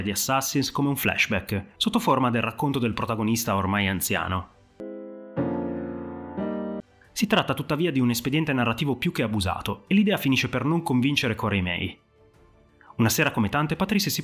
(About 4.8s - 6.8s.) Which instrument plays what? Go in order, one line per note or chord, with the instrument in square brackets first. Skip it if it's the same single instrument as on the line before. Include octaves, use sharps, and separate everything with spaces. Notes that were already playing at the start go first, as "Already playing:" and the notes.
Already playing: [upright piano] G#3 C4 E4
F2 D3 F3 A#3 C#4
G3 A#3 D#4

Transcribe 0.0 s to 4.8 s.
di Assassins come un flashback, sotto forma del racconto del protagonista ormai anziano.